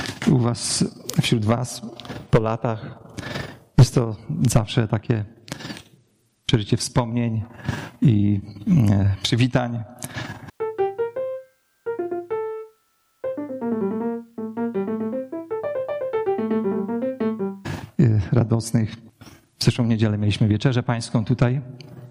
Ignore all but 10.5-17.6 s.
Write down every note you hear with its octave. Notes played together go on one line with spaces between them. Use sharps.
A4
G4
A#4
C5
A#4
F4
F4
A4
C5
D4
C4
A#3
A3
G3
A3
A#3
A3
A#3
G3
A3
A3
C4
E4
A4
D5
C5
D5
C5
A4
G4
A3
A3
G3
A3
G3
A#3
C4
A3
G3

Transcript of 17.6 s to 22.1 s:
radosnych. W zeszłą niedzielę mieliśmy wieczerzę pańską tutaj